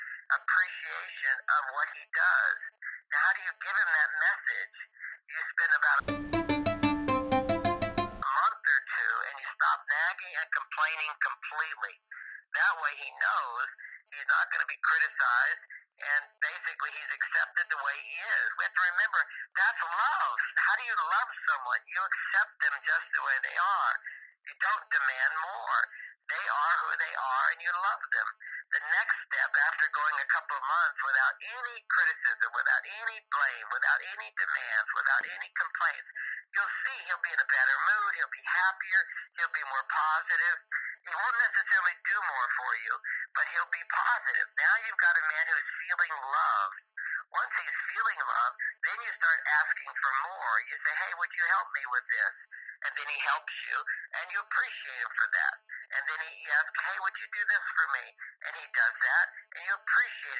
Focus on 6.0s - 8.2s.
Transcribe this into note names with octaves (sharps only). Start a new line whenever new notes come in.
D4
E4
D4
E4
D4
C4
C4
E4
F4
E4
F4